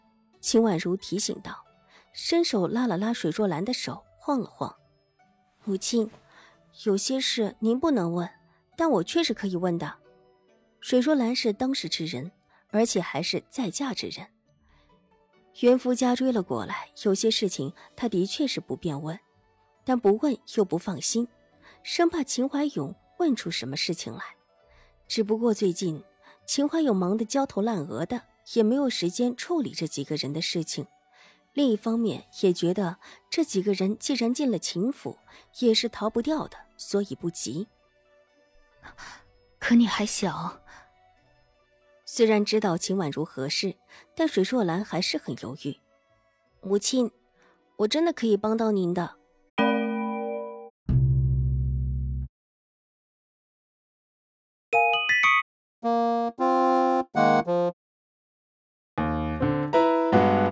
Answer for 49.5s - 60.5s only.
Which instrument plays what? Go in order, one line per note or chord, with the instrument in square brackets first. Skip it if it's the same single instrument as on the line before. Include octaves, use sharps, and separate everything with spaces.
[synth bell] A3 A#4 D5 G5 B5 D7
[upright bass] C2 A#2
[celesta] A#4 F5 G#5 [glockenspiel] D#7
[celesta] D#6 [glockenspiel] F#7
[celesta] A6 [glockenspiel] B6
[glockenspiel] C#6 D#6 C#7 [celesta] D7
[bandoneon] A#3
C4 F4
D#3 G#3 A#3 F#5
F3
[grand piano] D#2
D3 C4
E4 B4 E5 A#5
G2 G#3 B3 F#4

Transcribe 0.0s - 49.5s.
秦婉如提醒道，伸手拉了拉水若兰的手，晃了晃。母亲，有些事您不能问，但我确实可以问的。水若兰是当时之人，而且还是再嫁之人。袁夫家追了过来，有些事情他的确是不便问，但不问又不放心，生怕秦怀勇。问出什么事情来？只不过最近秦怀有忙得焦头烂额的，也没有时间处理这几个人的事情。另一方面，也觉得这几个人既然进了秦府，也是逃不掉的，所以不急。可你还小，虽然知道秦婉如何事，但水若兰还是很犹豫。母亲，我真的可以帮到您的。